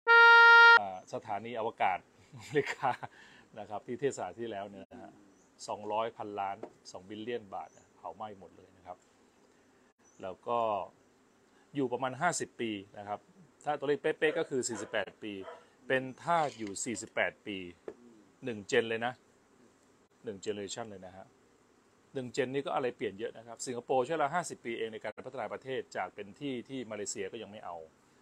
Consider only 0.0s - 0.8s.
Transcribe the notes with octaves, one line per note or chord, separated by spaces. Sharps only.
A#4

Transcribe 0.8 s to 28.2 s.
สถานีอวกาศอเมริกานะครับที่เทศน์คราวที่แล้วเนี่ยนะฮะสองร้อยพันล้าน สอง billion บาทเผาไหม้หมดเลยนะครับ แล้วก็ อยู่ประมาณ 50 ปีนะครับ ถ้าตัวเลขเป๊ะๆก็คือ 48 ปี เป็นท่าอยู่ 48 ปี หนึ่งเจนเลยนะหนึ่งเจเนอเรชันเลยนะฮะ หนึ่งเจนนี่ก็อะไรเปลี่ยนเยอะนะครับ สิงคโปร์ใช้เวลา50 ปีเองในการพัฒนาประเทศจากเป็นที่ที่มาเลเซียก็ยังไม่เอา